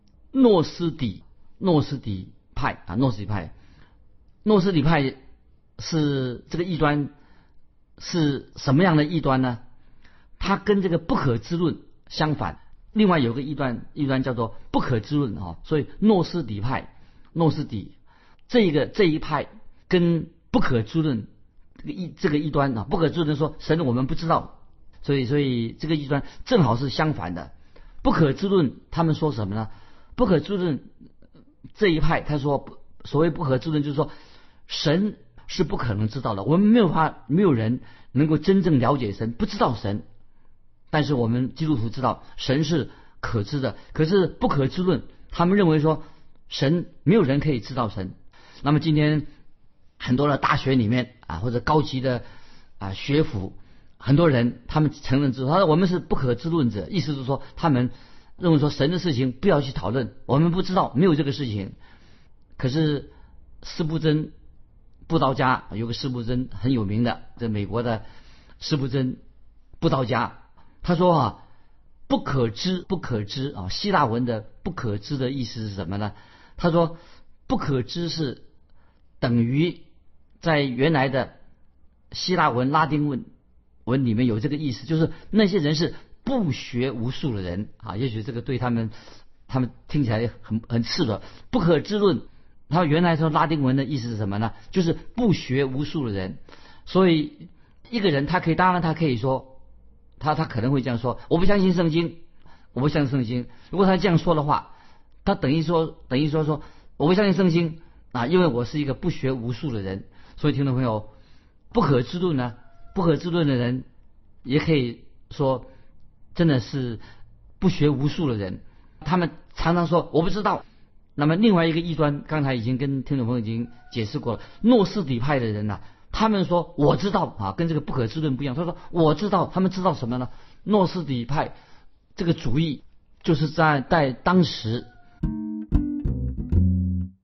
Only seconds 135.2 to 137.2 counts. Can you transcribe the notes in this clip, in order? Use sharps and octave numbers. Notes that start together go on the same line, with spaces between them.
A3 D#4
B3 D4
C2 B2
D3 B3
F2 F#3